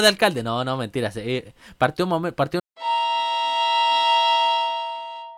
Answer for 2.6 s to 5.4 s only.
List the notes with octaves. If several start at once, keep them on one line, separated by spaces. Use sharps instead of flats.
E5 A#5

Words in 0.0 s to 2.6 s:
de alcalde. No, no, mentira. Eh, partió, partió